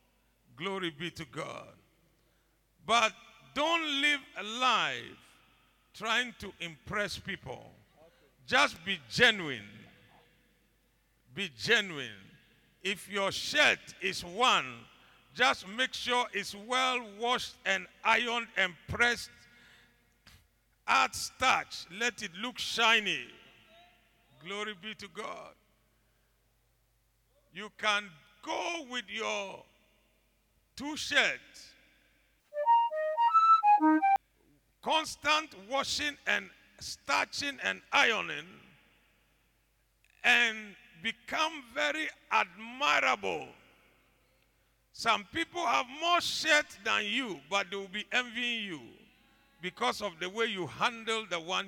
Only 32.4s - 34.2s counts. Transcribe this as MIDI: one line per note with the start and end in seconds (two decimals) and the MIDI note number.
32.53 32.63 74
32.65 32.84 82
32.90 33.14 75
33.16 33.28 82
33.30 33.56 88
33.62 33.75 80
33.79 33.96 63
34.01 34.13 79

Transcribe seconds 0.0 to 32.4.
Glory be to God. But don't live a life trying to impress people. Just be genuine. Be genuine. If your shirt is one, just make sure it's well washed and ironed and pressed. Add starch. Let it look shiny. Glory be to God. You can go with your two shirts,